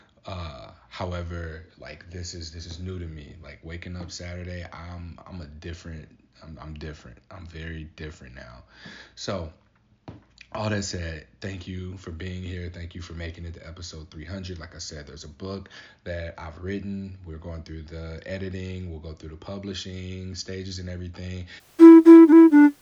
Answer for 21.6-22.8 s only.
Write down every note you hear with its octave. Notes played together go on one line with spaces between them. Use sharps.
E4
E4
D4
E4
D4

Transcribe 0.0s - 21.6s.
Uh, however, like this is this is new to me. Like waking up Saturday, I'm I'm a different I'm I'm different. I'm very different now. So all that said, thank you for being here. Thank you for making it to episode 300. Like I said, there's a book that I've written. We're going through the editing, we'll go through the publishing stages and everything.